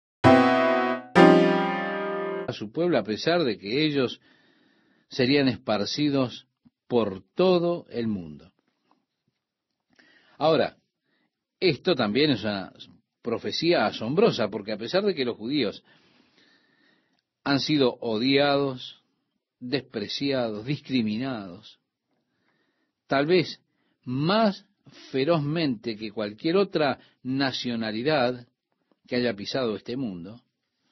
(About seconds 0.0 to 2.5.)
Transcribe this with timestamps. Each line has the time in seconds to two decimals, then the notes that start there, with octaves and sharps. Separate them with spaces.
0.24 B2 B3 C4 E4
1.15 F3 G3 C4 C#4 D#4 F4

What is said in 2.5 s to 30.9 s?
a su pueblo a pesar de que ellos serían esparcidos por todo el mundo. Ahora, esto también es una profecía asombrosa, porque a pesar de que los judíos han sido odiados, despreciados, discriminados, tal vez más ferozmente que cualquier otra nacionalidad que haya pisado este mundo,